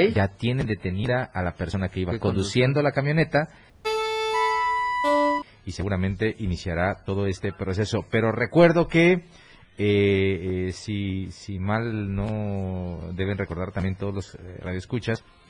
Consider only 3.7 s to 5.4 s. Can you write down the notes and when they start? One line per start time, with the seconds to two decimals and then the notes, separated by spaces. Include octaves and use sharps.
3.85 A4
4.34 B5
5.04 D4